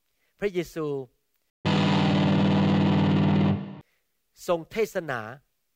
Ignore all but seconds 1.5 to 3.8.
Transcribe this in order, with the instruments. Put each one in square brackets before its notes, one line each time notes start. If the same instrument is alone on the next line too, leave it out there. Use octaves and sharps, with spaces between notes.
[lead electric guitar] G2 D#3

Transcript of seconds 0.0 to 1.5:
พระเยซู